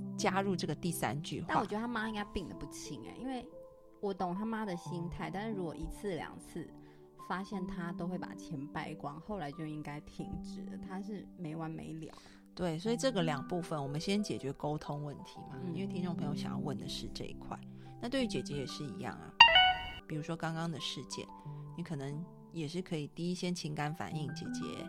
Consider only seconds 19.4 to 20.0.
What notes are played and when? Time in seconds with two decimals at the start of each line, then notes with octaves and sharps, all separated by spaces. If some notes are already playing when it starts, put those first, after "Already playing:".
19.41 A#5
19.48 E5
19.55 F#5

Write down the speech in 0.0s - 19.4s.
加入这个第三句话。但我觉得他妈应该病得不轻哎，因为我懂他妈的心态，但是如果一次两次。发现他都会把钱败光，后来就应该停止。他是没完没了。对，所以这个两部分，我们先解决沟通问题嘛。因为听众朋友想要问的是这一块。那对于姐姐也是一样啊。